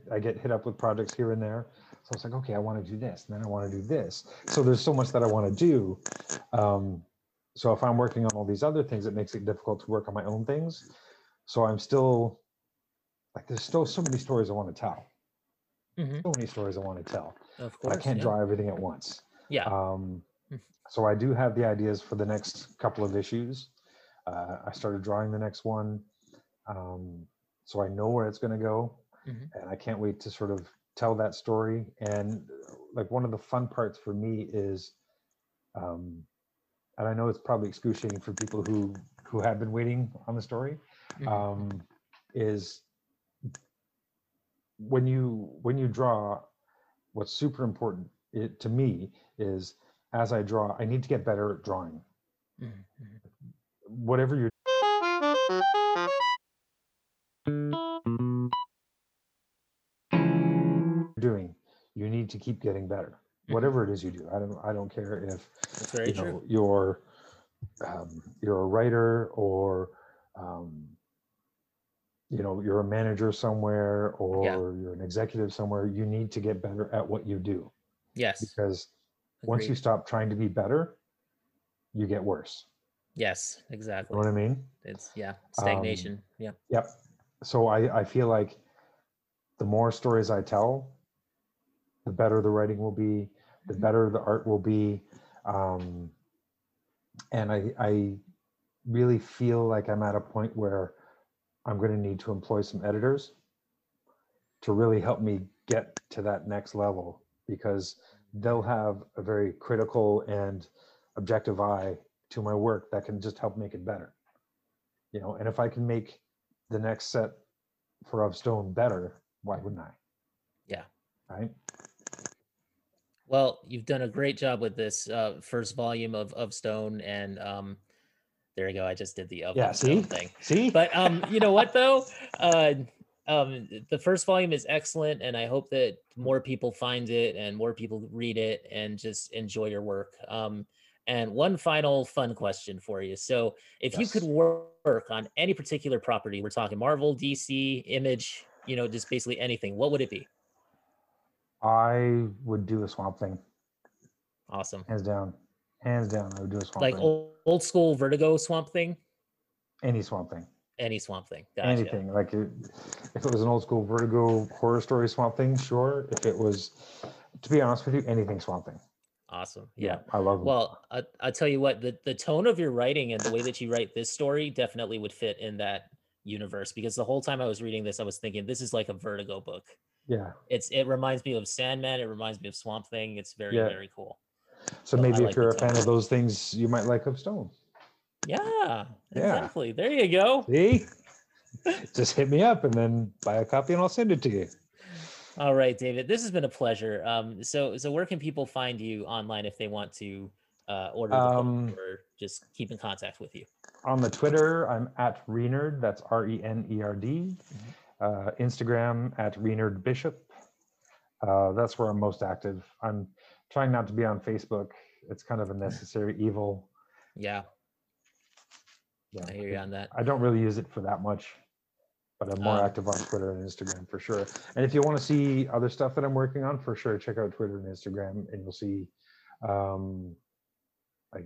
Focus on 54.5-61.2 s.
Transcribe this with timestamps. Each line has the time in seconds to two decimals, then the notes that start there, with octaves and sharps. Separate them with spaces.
54.67 C5
54.82 G#4
55.02 F4
55.22 D4
55.34 C5
55.49 F#3
55.61 G5
55.74 G#4
55.95 F3
56.07 C#5
56.20 B5
57.47 D3
57.73 E4
58.06 A#2
58.19 B2
58.53 B5
60.13 C#3 E3 F3 G#3 C#4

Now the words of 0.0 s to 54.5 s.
I get hit up with projects here and there. So it's like, okay, I want to do this, and then I want to do this. So there's so much that I want to do. Um, so if I'm working on all these other things, it makes it difficult to work on my own things. So I'm still like, there's still so many stories I want to tell. Mhm, So many stories I want to tell. Of course. I can't yeah. draw everything at once. Yeah. Um, Mm. so I do have the ideas for the next couple of issues. Uh, I started drawing the next one, um, so I know where it's going to go, Mhm. and I can't wait to sort of tell that story. And like one of the fun parts for me is, um, and I know it's probably excruciating for people who who have been waiting on the story, Mhm. um, is when you when you draw what's super important it, to me is as i draw i need to get better at drawing Mhm, mhm, whatever you're